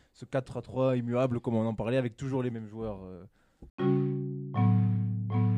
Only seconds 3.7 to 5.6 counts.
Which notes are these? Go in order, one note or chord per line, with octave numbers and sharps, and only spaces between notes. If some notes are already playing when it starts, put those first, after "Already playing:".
C#3 G3 C#4 F#4
A2 F#3 B3
A2 F#3 B3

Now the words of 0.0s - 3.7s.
ce 4 à 3 immuable, comme on en parlait, avec toujours les mêmes joueurs euh?